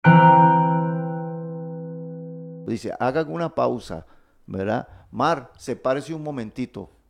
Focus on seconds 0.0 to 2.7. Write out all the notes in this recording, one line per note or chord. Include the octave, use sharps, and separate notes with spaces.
E3 C4 G5 A#5 F#6 D7